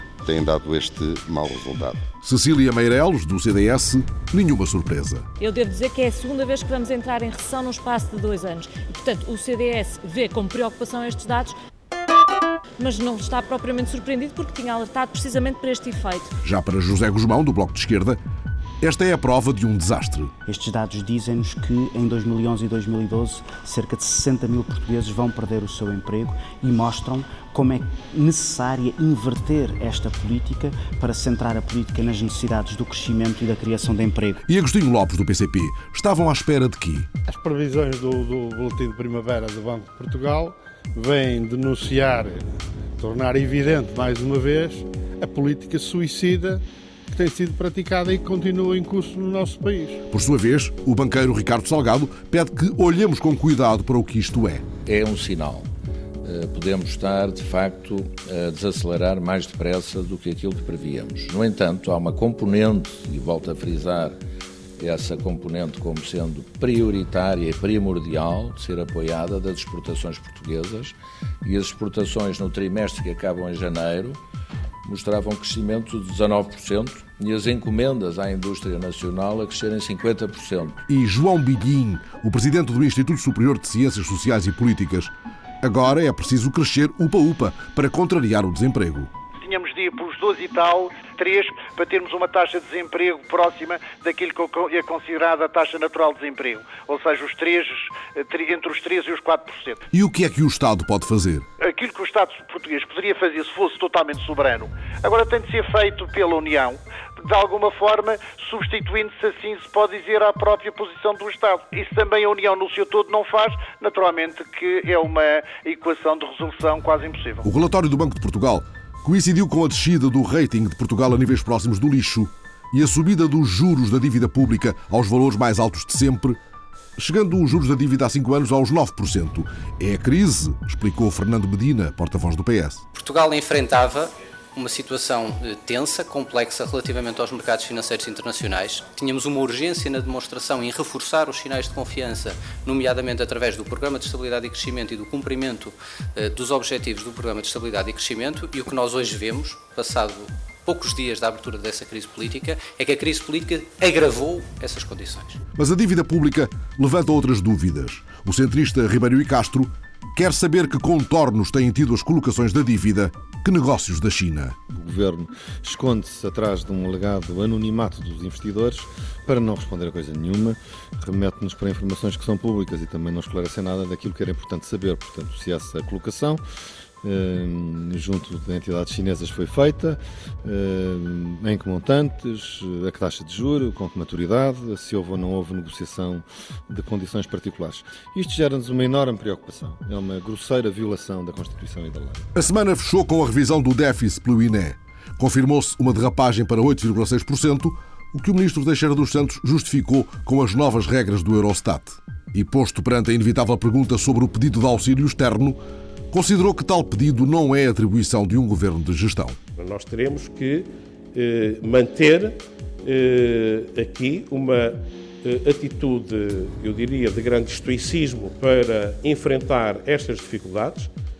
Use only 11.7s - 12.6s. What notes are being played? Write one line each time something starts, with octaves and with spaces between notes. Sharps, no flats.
F4 F5
E4 D5 D#5 D6
F#4 G4 D#5
E4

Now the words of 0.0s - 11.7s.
têm dado este mau resultado. Cecília Meireles, do CDS, nenhuma surpresa. Eu devo dizer que é a segunda vez que vamos entrar em recessão num espaço de dois anos. E, portanto, o CDS vê com preocupação estes dados,